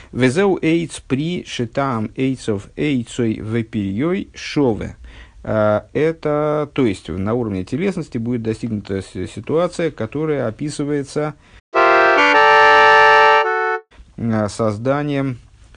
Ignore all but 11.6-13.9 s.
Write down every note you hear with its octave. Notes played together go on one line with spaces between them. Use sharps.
F4 G4 A#4 C5 E5
D4 B4 C#6 D6 F6 G6
A4 D5 G5 A5 A#5
F#4 A4